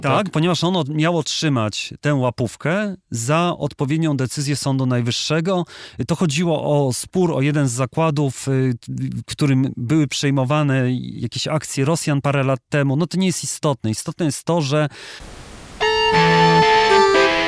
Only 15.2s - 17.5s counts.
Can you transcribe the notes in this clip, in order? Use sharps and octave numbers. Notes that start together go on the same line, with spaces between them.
A4 A#5
E2 E3 A5
G#3 F5
G4
E4 G#4 C5